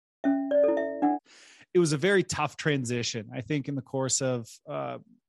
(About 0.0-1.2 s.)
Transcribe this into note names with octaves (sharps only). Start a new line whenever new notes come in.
C#4 E5
D5
E4 A4
E5
D4 F#5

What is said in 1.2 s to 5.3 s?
it was a very tough transition. I think in the course of uh,